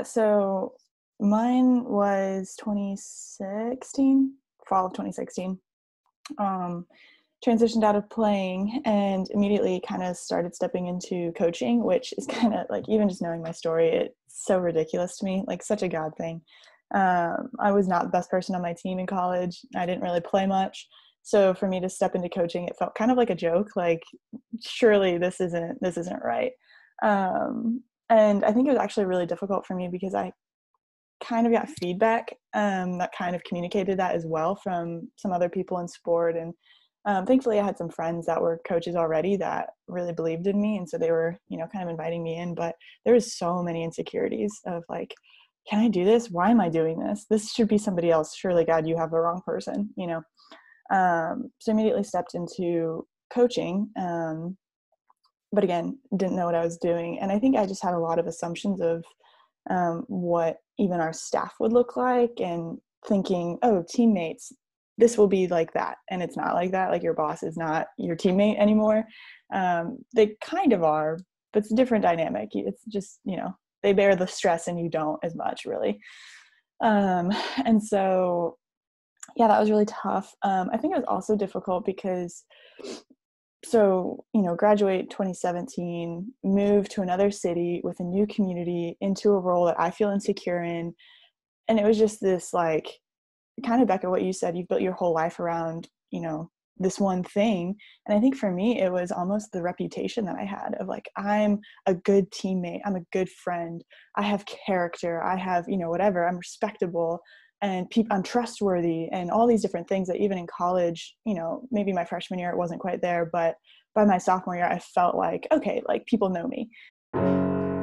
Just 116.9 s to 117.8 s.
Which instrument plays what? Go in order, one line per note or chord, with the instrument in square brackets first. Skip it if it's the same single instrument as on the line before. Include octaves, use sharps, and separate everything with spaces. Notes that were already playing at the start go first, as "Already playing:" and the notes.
[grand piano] F#1 F#2 C#3 F#3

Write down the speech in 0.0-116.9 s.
So mine was 2016, fall of 2016. Um, transitioned out of playing and immediately kind of started stepping into coaching, which is kind of like even just knowing my story, it's so ridiculous to me, like such a God thing. Um, I was not the best person on my team in college. I didn't really play much. So for me to step into coaching, it felt kind of like a joke. Like, surely this isn't this isn't right. Um, and I think it was actually really difficult for me because I kind of got feedback um, that kind of communicated that as well from some other people in sport and um, thankfully i had some friends that were coaches already that really believed in me and so they were you know kind of inviting me in but there was so many insecurities of like can i do this? Why am i doing this? This should be somebody else. Surely god you have the wrong person you know? Um, so immediately stepped into coaching um, but again didn't know what i was doing and i think i just had a lot of assumptions of um, what even our staff would look like and thinking oh teammates this will be like that and it's not like that like your boss is not your teammate anymore. Um, they kind of are but it's a different dynamic. It's just you know they bear the stress and you don't as much really. Um, and so yeah that was really tough. Um, i think it was also difficult because so you know graduate 2017 move to another city with a new community into a role that i feel insecure in. And it was just this like kind of back at what you said you've built your whole life around you know this one thing and i think for me it was almost the reputation that i had of like i'm a good teammate i'm a good friend i have character i have you know whatever i'm respectable and pe- I'm trustworthy and all these different things that even in college, you know, maybe my freshman year it wasn't quite there, but by my sophomore year I felt like okay, like people know me.